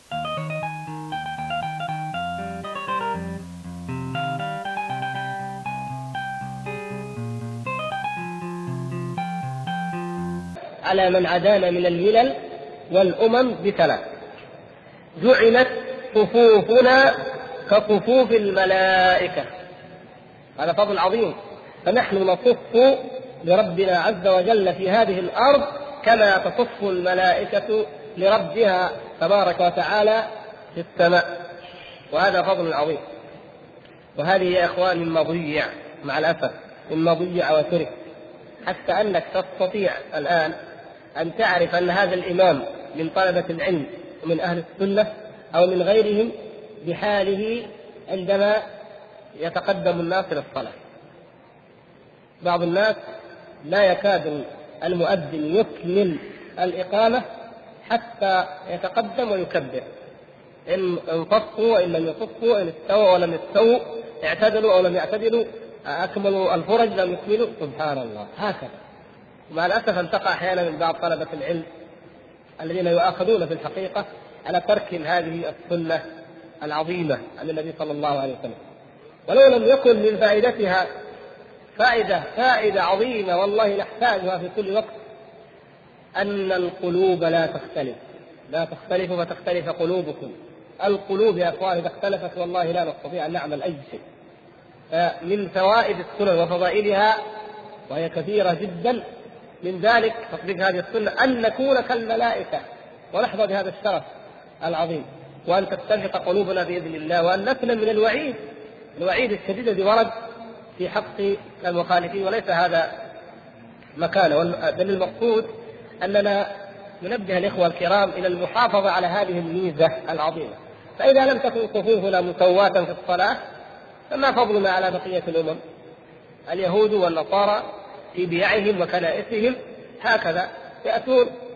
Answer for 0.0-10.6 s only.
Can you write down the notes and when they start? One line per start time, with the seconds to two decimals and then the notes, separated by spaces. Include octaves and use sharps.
0.12 D#2 F5
0.25 D#5
0.37 D#3 C#5
0.50 D#5
0.62 D#3 G#5
0.87 D#3
1.12 D#2 G5
1.26 G5
1.38 D#2 G5
1.50 F5
1.63 D#3 G5
1.80 F5
1.88 D#3 G5
2.13 F2 F5
2.38 G3
2.64 G3 D#5
2.75 C#5
2.88 G3 C5
3.01 A#4
3.14 F2
3.39 F2
3.64 F2
3.89 C3
4.14 D#3 F5
4.39 G3 F5
4.65 G3 G5
4.77 G#5
4.89 C3 G5
5.02 G5
5.14 G3 G5
5.39 C2
5.66 C2 G#5
5.90 C3
6.15 C2 G5
6.41 C2
6.66 G3 G#4
6.90 C2
7.17 A#2
7.41 A#2
7.66 C2 C5
7.79 D#5
7.91 C2 G5
8.04 G#5
8.17 F3
8.42 F3
8.67 C3
8.92 F3
9.17 F3 G5
9.43 C3
9.67 F3 G5
9.93 F3
10.17 F2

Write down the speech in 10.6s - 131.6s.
على من عدانا من الملل والأمم بثلاث جعلت صفوفنا كصفوف الملائكة هذا فضل عظيم. فنحن نصف لربنا عز وجل في هذه الأرض كما تصف الملائكة لربها تبارك وتعالى في السماء. وهذا فضل عظيم. وهذه يا إخوان مما ضيع مع الأسف مما ضيع وترك. حتى أنك تستطيع الآن أن تعرف أن هذا الإمام من طلبة العلم من أهل السنة أو من غيرهم بحاله عندما يتقدم الناس إلى الصلاة بعض الناس لا يكاد المؤذن يكمل الإقامة حتى يتقدم ويكبر. إن انفصوا وإن لم يصفوا إن استووا ولم يستووا اعتدلوا أو لم يعتدلوا أكملوا الفرج لم يكملوا. سبحان الله. هكذا. مع الأسف أن تقع أحيانا من بعض طلبة العلم الذين يؤاخذون في الحقيقة على ترك هذه السنة العظيمة عن النبي صلى الله عليه وسلم. ولو لم يكن من فائدتها فائدة فائدة عظيمة والله نحتاجها في كل وقت أن القلوب لا تختلف. لا تختلف فتختلف قلوبكم. القلوب يا أخوان إذا اختلفت والله لا نستطيع أن نعمل أي شيء. من فوائد السنن وفضائلها وهي كثيرة جدا من ذلك تطبيق هذه السنة أن نكون كالملائكة. ونحظى بهذا الشرف العظيم. وأن تتفق قلوبنا بإذن الله وأن نسلم من الوعيد. الوعيد الشديد الذي ورد في حق المخالفين وليس هذا مكانه. بل المقصود أننا ننبه الإخوة الكرام إلى المحافظة على هذه الميزة العظيمة. فإذا لم تكن صفوفنا مسواه في الصلاة فما فضلنا على بقية الأمم؟ اليهود والنصارى في بيعهم وكنائسهم هكذا يأتون.